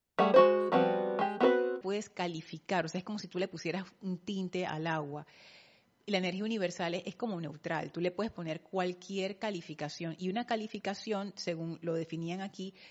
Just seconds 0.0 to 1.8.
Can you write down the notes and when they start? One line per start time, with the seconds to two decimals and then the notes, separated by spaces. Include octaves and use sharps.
0.19 G3 A3 G#4 F#5
0.34 G#3 F#4 C5
0.72 F3 G3 B3 C4 F#4
1.19 G#3 G4
1.40 B3 C4 F#4 A#4 B4